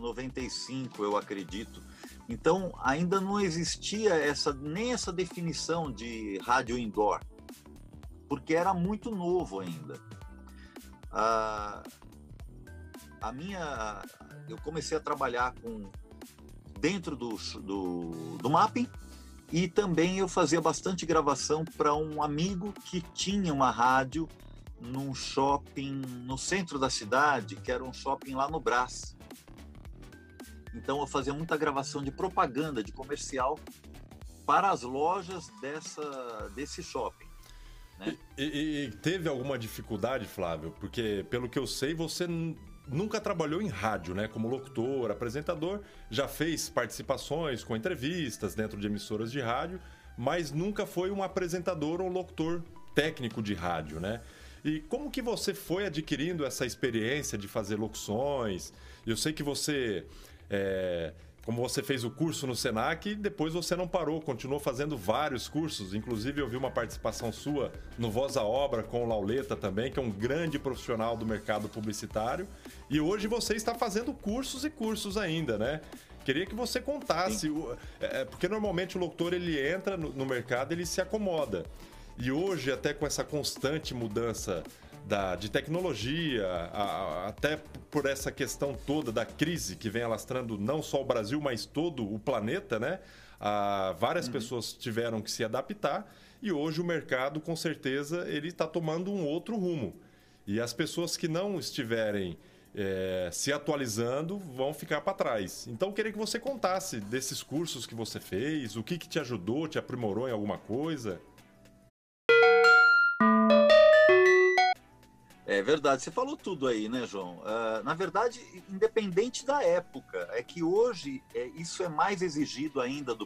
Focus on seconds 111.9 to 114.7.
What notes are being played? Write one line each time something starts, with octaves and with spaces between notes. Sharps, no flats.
A#4
F#5
F6
A3
D5
D#5
A6
F#4
B6
F#5